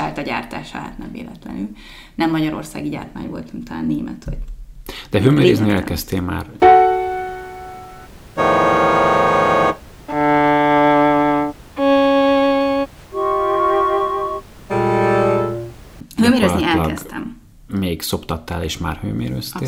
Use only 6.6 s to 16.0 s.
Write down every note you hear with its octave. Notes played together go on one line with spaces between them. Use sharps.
F#4 A4 F#5
E2 A2 D#3 F3 D#4 C#5
D3
C#4
F4 G4 D#5 C#6
A#2 G3 G#3 A4